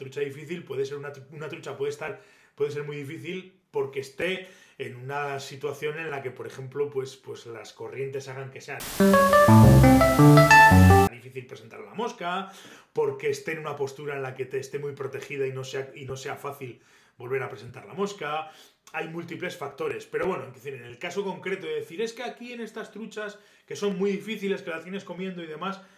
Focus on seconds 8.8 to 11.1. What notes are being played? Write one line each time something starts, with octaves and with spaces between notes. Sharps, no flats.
G3
C#5
D5
A2
C2
C4
E5
D3
E5
A5
F#2
G4